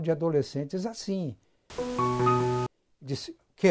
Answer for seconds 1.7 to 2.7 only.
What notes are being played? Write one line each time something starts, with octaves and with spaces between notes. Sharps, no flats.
B3
B2 C#6
B2
D#6
B2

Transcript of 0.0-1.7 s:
de adolescentes assim.